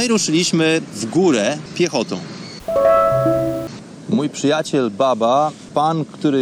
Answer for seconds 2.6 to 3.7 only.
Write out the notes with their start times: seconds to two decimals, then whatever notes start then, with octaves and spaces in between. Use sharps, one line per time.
2.68 G3 E5
2.76 C#5
2.85 E5
2.97 C#5
3.12 C3
3.26 E4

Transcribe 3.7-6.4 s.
Mój przyjaciel Baba, pan, który